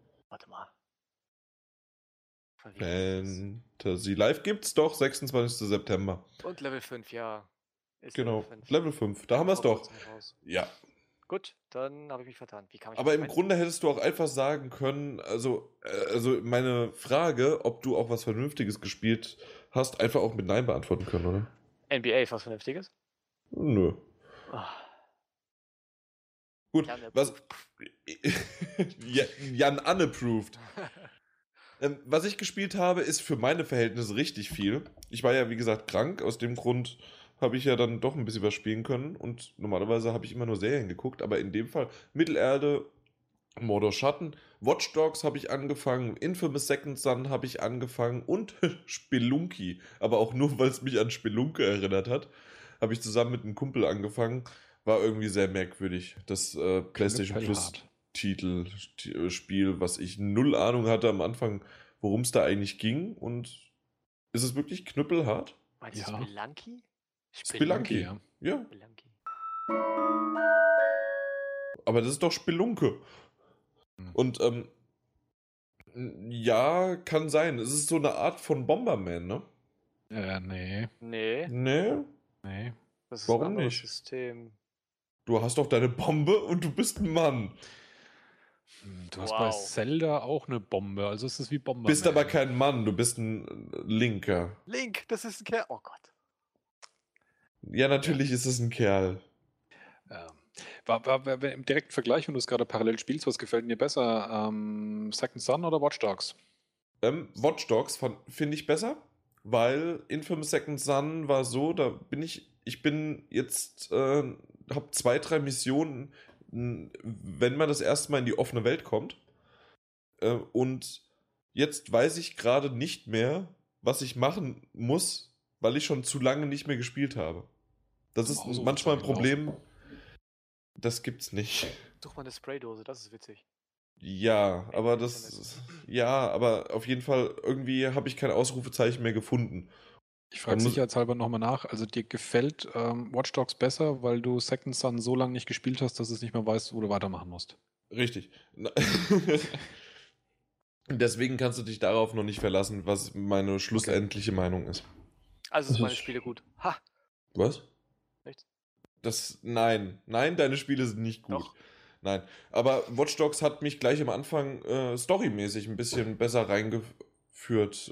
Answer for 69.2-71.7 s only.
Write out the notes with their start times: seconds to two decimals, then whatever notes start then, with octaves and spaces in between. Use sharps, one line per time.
69.26 E6
69.68 A3 E4 C#5 B5 C#6 C#7
69.97 D#4 D#6
70.35 E5 A#5 F#6 G6
70.78 C#5 G#6 A#6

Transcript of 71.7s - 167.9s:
aber das ist doch Spelunke. Hm. Und ähm, ja, kann sein. Es ist so eine Art von Bomberman, ne? Äh, nee, Nee, Nee. nee. das ist Warum ein nicht? System. Du hast doch deine Bombe und du bist ein Mann. Du hast Wow. bei Zelda auch eine Bombe, also es ist wie Bombe. Bist aber kein Mann, du bist ein Linker. Link, das ist ein Kerl. Oh Gott. Ja, natürlich ist es ein Kerl. Ja. War, war, war, Im direkten Vergleich, wenn du es gerade parallel spielst, was gefällt dir besser? Ähm, Second Son oder Watch Dogs? Ähm, Watch Dogs von- finde ich besser, weil Infamous Second Son war so, da bin ich, ich bin jetzt, äh, habe zwei, drei Missionen, wenn man das erste Mal in die offene Welt kommt. Äh, und jetzt weiß ich gerade nicht mehr, was ich machen muss, weil ich schon zu lange nicht mehr gespielt habe. Das ist Oh, so manchmal ein Problem. Das gibt's nicht. Such mal eine Spraydose, das ist witzig. Ja, aber das, ja, aber auf jeden Fall irgendwie habe ich kein Ausrufezeichen mehr gefunden. Ich frage sicherheitshalber nochmal nach. Also dir gefällt ähm, Watch Dogs besser, weil du Second Son so lange nicht gespielt hast, dass du es nicht mehr weißt, wo du weitermachen musst. Richtig. Deswegen kannst du dich darauf noch nicht verlassen, was meine schlussendliche Meinung ist. Also sind meine Spiele gut. Ha! Was? Nichts. Das, nein, nein, deine Spiele sind nicht gut. Doch. Nein, aber Watch Dogs hat mich gleich am Anfang äh, storymäßig ein bisschen besser reingeführt